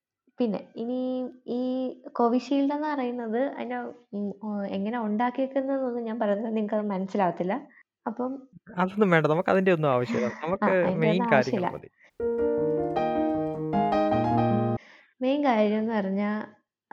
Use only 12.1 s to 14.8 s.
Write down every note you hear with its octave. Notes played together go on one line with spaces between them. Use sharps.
A#3 A#4
D4 A#4
D#3
F4
A#3 D#5 G5
D#4
D#3
D#3
G#3 F5 G#5
D#4 D#5 G5
A#2 D#5 G5
F5 G#5
A#2
D#5 G5
G#3